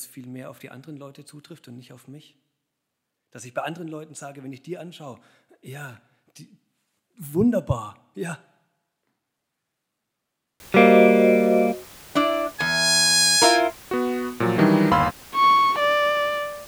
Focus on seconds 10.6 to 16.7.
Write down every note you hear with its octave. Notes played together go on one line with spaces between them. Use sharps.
G3 A#3 F#4 C5 D#5
D4 E4 D5
E2 G#5
E4 F4 A#4
B3 F#4
A#2 F3 F#3
D#3 E3 F#3 G3 D4 D#4
G1 D#2 F5 B5 C6 E6
C#6
D5